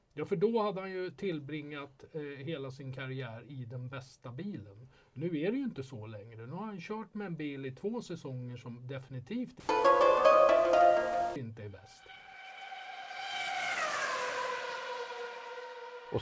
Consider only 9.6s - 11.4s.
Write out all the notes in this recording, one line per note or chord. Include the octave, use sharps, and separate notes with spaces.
F3 A4 B4
F3 B4 C#5
G#3 C5 D5
B3
C#5 D#5
F3
F3 D5 E5
F3
D#5 F5
F3
A#3
F3